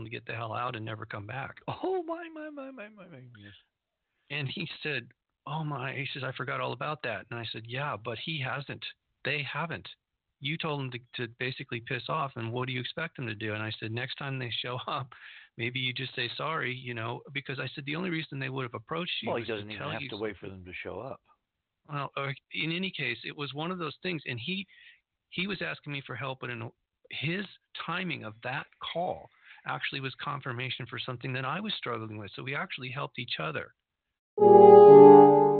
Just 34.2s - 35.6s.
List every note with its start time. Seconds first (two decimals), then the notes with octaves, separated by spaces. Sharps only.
34.40 A#2 G3 G#4
34.86 D3 G3